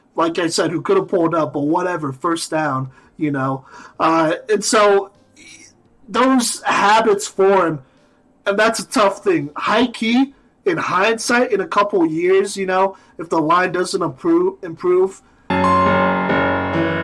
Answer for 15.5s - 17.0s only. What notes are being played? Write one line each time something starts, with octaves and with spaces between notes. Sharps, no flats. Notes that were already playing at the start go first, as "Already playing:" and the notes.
Already playing: F#1 F#2 G#5 A5
C6
F#1
F#1
E3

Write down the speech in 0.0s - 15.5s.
Like I said, who could have pulled up, but whatever, first down, you know. Uh, and so those habits form, and that's a tough thing. High key, in hindsight, in a couple years, you know, if the line doesn't improve, improve,